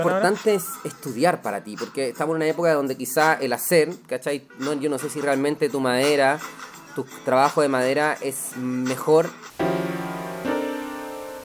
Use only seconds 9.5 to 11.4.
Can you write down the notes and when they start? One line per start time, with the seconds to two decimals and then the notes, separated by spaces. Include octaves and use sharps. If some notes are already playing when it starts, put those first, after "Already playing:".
9.59 D#3 F3 C#4 E4 F#4 G4
10.45 C4 D4 D#4 A4 A#4 D5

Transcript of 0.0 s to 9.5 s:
ahora. importante es estudiar para ti? Porque estamos en una época donde quizá el hacer, ¿cachai? No, yo no sé si realmente tu madera, tu trabajo de madera es mejor